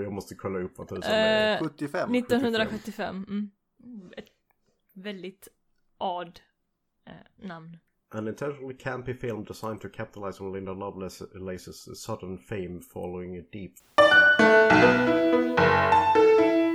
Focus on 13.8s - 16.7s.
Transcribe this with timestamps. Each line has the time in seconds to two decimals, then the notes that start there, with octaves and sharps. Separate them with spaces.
13.98 D5
14.11 F#6
14.39 A3
14.70 B1
14.82 B3
15.07 E4
15.32 B3
15.57 F#1
15.92 A5
16.15 A4
16.38 E4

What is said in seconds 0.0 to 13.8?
Jag måste kolla upp vad tusan är. Eh, 75. 1975. Mm. Mm, Ett väldigt odd eh, namn. An intentionally campy film designed to capitalize on Linda Lovelace's sudden fame following a deep